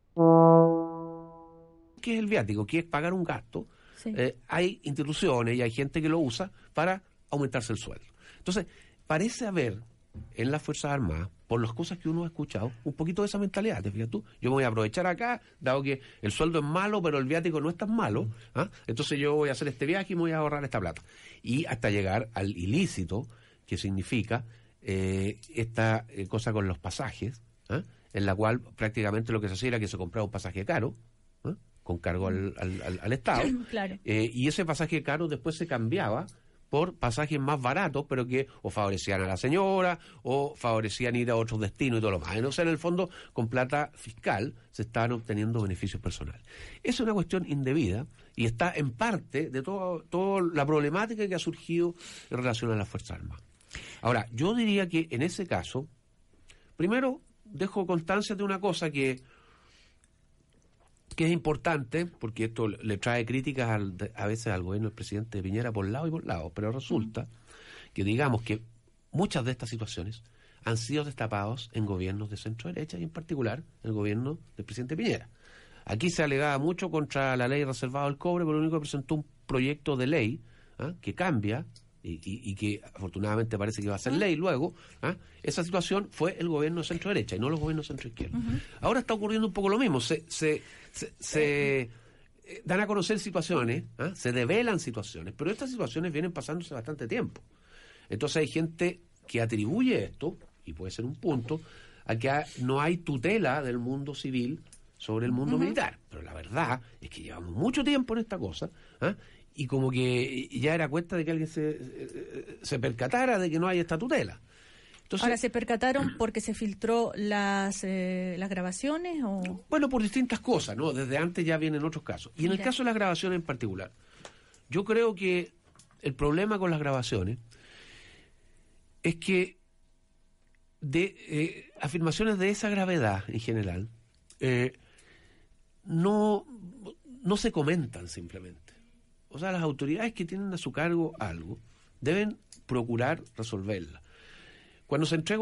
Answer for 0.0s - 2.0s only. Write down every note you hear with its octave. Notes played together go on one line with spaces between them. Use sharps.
E3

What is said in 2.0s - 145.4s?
que es el viático, que es pagar un gasto, sí. eh, hay instituciones y hay gente que lo usa para aumentarse el sueldo. Entonces, parece haber en las Fuerzas Armadas, por las cosas que uno ha escuchado, un poquito de esa mentalidad, te fijas tú, yo me voy a aprovechar acá, dado que el sueldo es malo, pero el viático no es tan malo, ¿ah? entonces yo voy a hacer este viaje y me voy a ahorrar esta plata. Y hasta llegar al ilícito, que significa eh, esta eh, cosa con los pasajes, ¿eh? en la cual prácticamente lo que se hacía era que se compraba un pasaje caro, ¿eh? con cargo al, al, Estado, claro. Y ese pasaje caro después se cambiaba por pasajes más baratos, pero que o favorecían a la señora o favorecían ir a otros destinos y todo lo más. Entonces, en el fondo, con plata fiscal se estaban obteniendo beneficios personales. Es una cuestión indebida y está en parte de toda todo la problemática que ha surgido en relación a las Fuerzas Armadas. Ahora, yo diría que en ese caso, primero dejo constancia de una cosa que que es importante, porque esto le trae críticas al, a veces al gobierno del presidente Piñera por lado y por lado, pero resulta que digamos que muchas de estas situaciones han sido destapados en gobiernos de centro derecha y en particular el gobierno del presidente Piñera. Aquí se alegaba mucho contra la ley reservada al cobre, pero lo único que presentó un proyecto de ley ¿eh? que cambia y, y, que afortunadamente parece que va a ser ley luego, ¿eh? esa situación fue el gobierno de centro derecha y no los gobiernos centro izquierda. Uh -huh. Ahora está ocurriendo un poco lo mismo, se, se, se, se eh, dan a conocer situaciones, ¿eh? se develan situaciones, pero estas situaciones vienen pasándose bastante tiempo. Entonces hay gente que atribuye esto, y puede ser un punto, a que no hay tutela del mundo civil sobre el mundo uh -huh. militar. Pero la verdad es que llevamos mucho tiempo en esta cosa ¿eh? Y como que ya era cuenta de que alguien se, se percatara de que no hay esta tutela. Entonces, Ahora, ¿se percataron porque se filtró las, eh, las grabaciones? o Bueno, por distintas cosas, ¿no? Desde antes ya vienen otros casos. Y en el caso de las grabaciones en particular, yo creo que el problema con las grabaciones es que de eh, afirmaciones de esa gravedad en general, eh, no no se comentan simplemente. O sea, las autoridades que tienen a su cargo algo deben procurar resolverla. Cuando se entrega